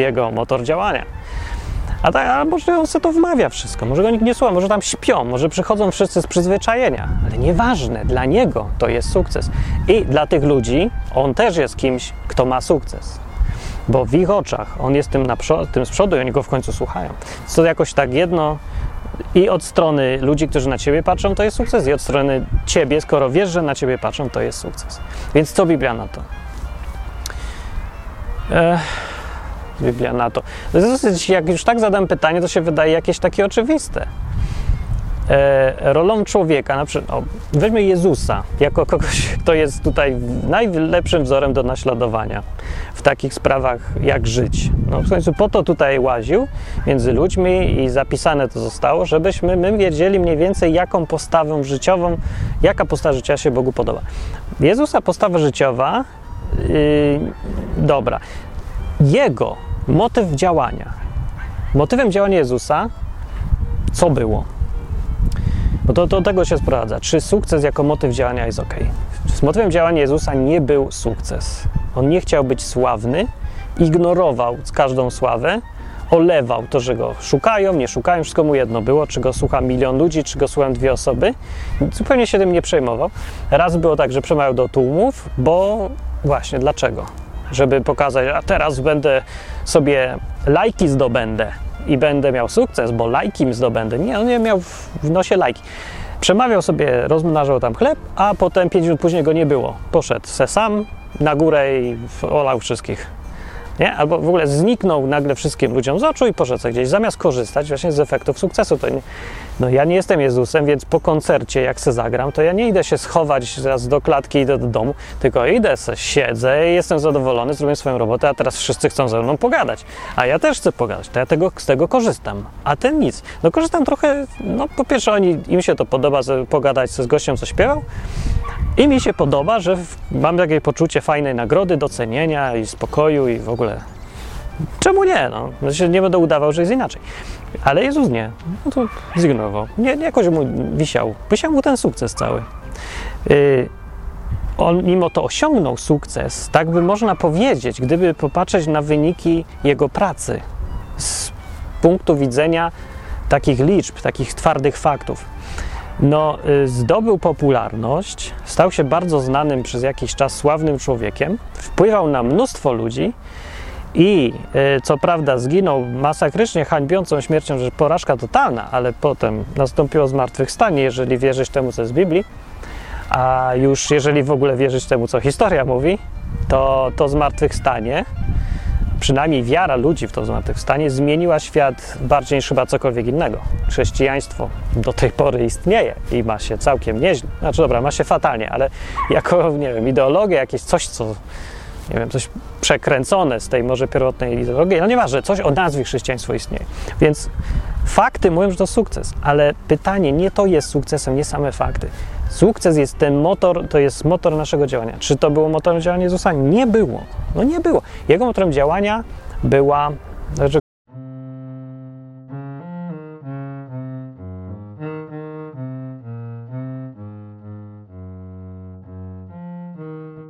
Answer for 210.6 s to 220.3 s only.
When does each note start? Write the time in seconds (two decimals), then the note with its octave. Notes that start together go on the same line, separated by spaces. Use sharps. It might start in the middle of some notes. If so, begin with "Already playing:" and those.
210.90 C3
212.29 C#3
212.61 F3
212.91 D#3
213.23 C#3
213.69 C3
214.16 F#2
214.47 G#2
214.79 D#3
215.10 D#3
215.56 C3
216.03 A#2
216.50 C3
216.96 G#2
217.43 G#2
217.90 F#2
218.83 F#2
219.30 F3
219.76 D#3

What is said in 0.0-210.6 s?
jego motor działania. A, tak, a może on sobie to wmawia wszystko, może go nikt nie słucha, może tam śpią, może przychodzą wszyscy z przyzwyczajenia, ale nieważne, dla niego to jest sukces. I dla tych ludzi on też jest kimś, kto ma sukces. bo w ich oczach on jest tym, na tym z przodu i oni go w końcu słuchają. To jakoś tak jedno i od strony ludzi, którzy na ciebie patrzą, to jest sukces, i od strony ciebie, skoro wiesz, że na ciebie patrzą, to jest sukces. Więc co Biblia na to? Ech, Biblia na to. To jest dosyć, jak już tak zadam pytanie, to się wydaje jakieś takie oczywiste. E, rolą człowieka, na przykład, o, weźmy Jezusa jako kogoś, kto jest tutaj najlepszym wzorem do naśladowania w takich sprawach, jak żyć. No, w końcu po to tutaj łaził między ludźmi i zapisane to zostało, żebyśmy my wiedzieli mniej więcej, jaką postawą życiową, jaka postawa życia się Bogu podoba. Jezusa postawa życiowa, yy, dobra, jego motyw działania, motywem działania Jezusa, co było? Bo to do tego się sprowadza. Czy sukces jako motyw działania jest ok? Z motywem działania Jezusa nie był sukces. On nie chciał być sławny, ignorował każdą sławę, olewał to, że go szukają, nie szukają, wszystko mu jedno było, czy go słucha milion ludzi, czy go słuchają dwie osoby. Zupełnie się tym nie przejmował. Raz było tak, że przemawiał do tłumów, bo właśnie dlaczego? Żeby pokazać, a teraz będę sobie lajki zdobędę i będę miał sukces, bo lajki mi zdobędę. Nie, on nie miał w nosie lajki. Przemawiał sobie, rozmnażał tam chleb, a potem 5 minut później go nie było. Poszedł se sam na górę i olał wszystkich. Nie? Albo w ogóle zniknął nagle wszystkim ludziom z oczu i poszedł gdzieś, zamiast korzystać właśnie z efektów sukcesu. To nie, no ja nie jestem Jezusem, więc po koncercie, jak se zagram, to ja nie idę się schować zaraz do klatki i idę do domu, tylko idę se, siedzę, jestem zadowolony, zrobię swoją robotę, a teraz wszyscy chcą ze mną pogadać. A ja też chcę pogadać, to ja tego, z tego korzystam. A ten nic. No korzystam trochę, no po pierwsze oni, im się to podoba, pogadać z gościem, co śpiewał, i mi się podoba, że mam takie poczucie fajnej nagrody, docenienia i spokoju i w ogóle. Czemu nie? No, nie będę udawał, że jest inaczej. Ale Jezus nie. No to zignorował. Nie, jakoś mu wisiał. Wisiał mu ten sukces cały. Yy, on mimo to osiągnął sukces, tak by można powiedzieć, gdyby popatrzeć na wyniki jego pracy z punktu widzenia takich liczb, takich twardych faktów no, y, zdobył popularność, stał się bardzo znanym przez jakiś czas sławnym człowiekiem, wpływał na mnóstwo ludzi i y, co prawda zginął masakrycznie hańbiącą śmiercią, że porażka totalna, ale potem nastąpiło zmartwychwstanie, jeżeli wierzyć temu, co jest w Biblii, a już jeżeli w ogóle wierzyć temu, co historia mówi, to to zmartwychwstanie przynajmniej wiara ludzi w to zmartwychwstanie zmieniła świat bardziej niż chyba cokolwiek innego. Chrześcijaństwo do tej pory istnieje i ma się całkiem nieźle. Znaczy dobra, ma się fatalnie, ale jako, nie wiem, ideologia, jakieś coś, co nie wiem, coś przekręcone z tej może pierwotnej ideologii, no nieważne, coś o nazwie chrześcijaństwo istnieje. Więc fakty mówią, że to sukces, ale pytanie, nie to jest sukcesem, nie same fakty. Sukces jest ten motor, to jest motor naszego działania. Czy to było motorem działania Jezusa? Nie było. No nie było. Jego motorem działania była, znaczy